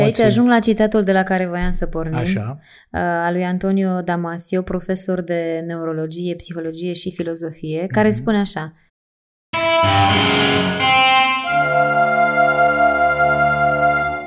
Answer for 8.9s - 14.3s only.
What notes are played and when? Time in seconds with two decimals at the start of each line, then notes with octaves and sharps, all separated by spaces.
9.54 E4
9.84 G2
10.09 F#2 G#3
10.80 C4
11.45 D2 F5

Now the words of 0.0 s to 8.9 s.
Și aici ajung la citatul de la care voiam să pornim, Așa. Uh, al lui Antonio Damasio, profesor de neurologie, psihologie și filozofie, care mm-hmm. spune așa–